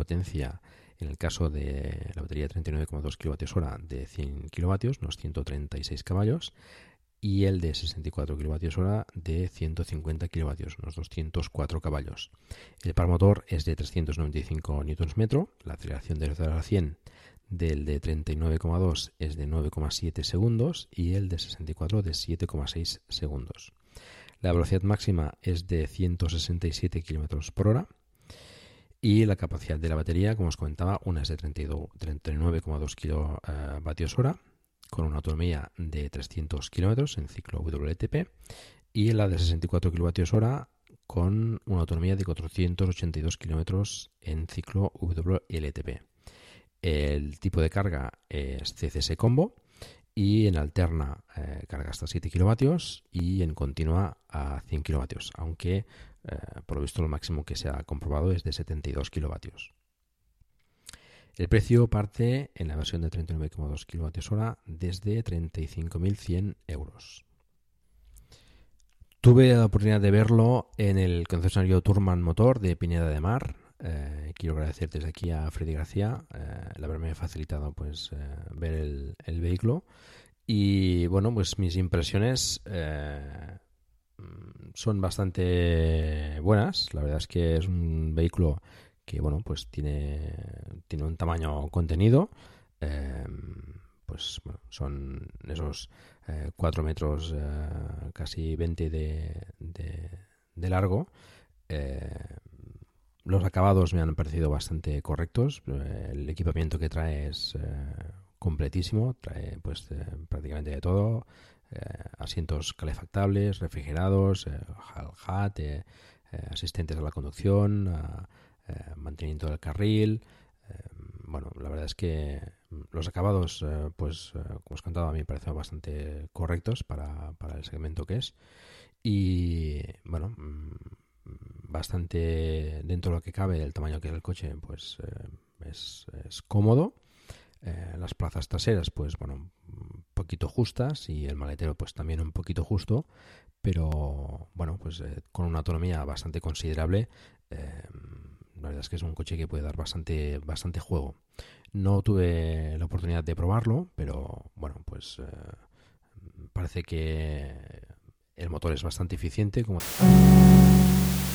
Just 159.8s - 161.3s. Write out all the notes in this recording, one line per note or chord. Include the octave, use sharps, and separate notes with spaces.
C#2 F#3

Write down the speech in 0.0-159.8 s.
potencia, en el caso de la batería de 39,2 kWh de 100 kW, unos 136 caballos, y el de 64 kWh de 150 kW, unos 204 caballos. El par motor es de 395 Nm, la aceleración de 0 a 100 del de 39,2 es de 9,7 segundos y el de 64 de 7,6 segundos. La velocidad máxima es de 167 km por hora y la capacidad de la batería, como os comentaba, una es de 39,2 kWh con una autonomía de 300 kilómetros en ciclo WLTP y la de 64 kWh con una autonomía de 482 kilómetros en ciclo WLTP. El tipo de carga es CCS Combo y en alterna eh, carga hasta 7 kilovatios y en continua a 100 kilovatios, aunque eh, por lo visto lo máximo que se ha comprobado es de 72 kilovatios. El precio parte en la versión de 39,2 kWh desde 35.100 euros. Tuve la oportunidad de verlo en el concesionario Turman Motor de Pineda de Mar. Eh, quiero agradecer desde aquí a Freddy García eh, el haberme facilitado pues eh, ver el, vehículo. Y bueno, pues mis impresiones son bastante buenas. La verdad es que es un vehículo que bueno, pues tiene, tiene un tamaño contenido. Em, pues bueno, son esos 4 eh, metros, eh, casi 20 de, de, largo. Eh, los acabados me han parecido bastante correctos. El equipamiento que trae es completísimo. Trae pues prácticamente de todo. asientos calefactables, refrigerados, HAT, asistentes a la conducción, eh, mantenimiento del carril. Eh, bueno, la verdad es que los acabados, eh, pues, como os contaba, a mí me parecen bastante correctos para, el segmento que es. Y bueno, mm, bastante dentro de lo que cabe el tamaño que es el coche, pues es, es, cómodo. las plazas traseras, pues bueno, un poquito justas y el maletero, pues también un poquito justo, pero bueno, pues eh, con una autonomía bastante considerable. Eh, la verdad es que es un coche que puede dar bastante, bastante juego. No tuve la oportunidad de probarlo, pero bueno, pues parece que el motor es bastante eficiente como